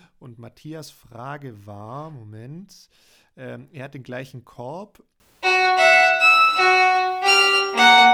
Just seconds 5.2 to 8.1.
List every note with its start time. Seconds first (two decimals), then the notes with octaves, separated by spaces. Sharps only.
5.43 F#4
5.77 E5 F#5
6.20 E6
6.57 F#4
7.22 G4 F6
7.73 A#3 F#5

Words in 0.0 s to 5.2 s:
Und Matthias Frage war, Moment, ähm, er hat den gleichen Korb,